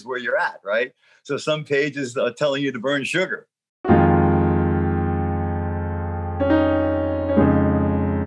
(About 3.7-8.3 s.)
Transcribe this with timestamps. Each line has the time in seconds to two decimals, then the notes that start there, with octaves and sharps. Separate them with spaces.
3.84 F#4
3.88 F2 D#3 G#3 F4
6.40 C#4
6.50 D#4
7.29 C#4
7.37 F2 C#3 G#3 D#4